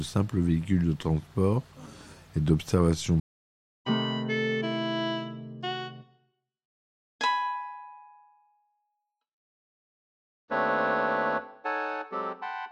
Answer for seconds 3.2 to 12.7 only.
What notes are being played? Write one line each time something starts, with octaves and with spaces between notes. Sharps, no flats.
C3 D#3 A3 B5
A4
E4
F#4
G#5 B5
D#2 A3 C4 D4 B4 C#5
D#4 A4 C#5 F#5 G#5 A5
F#3 G#3 C4 G4 A4
F#5 G5 A5 B5 C6